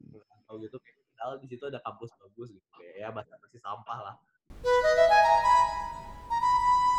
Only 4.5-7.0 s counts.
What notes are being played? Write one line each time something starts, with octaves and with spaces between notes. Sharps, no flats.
B4
D#5
E5
G#5
A#5
B5
A#5
B5
B5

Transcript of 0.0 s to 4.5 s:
atau gitu kayak padahal di situ ada kampus bagus gitu. Kayak ya bahasa masih sampah lah.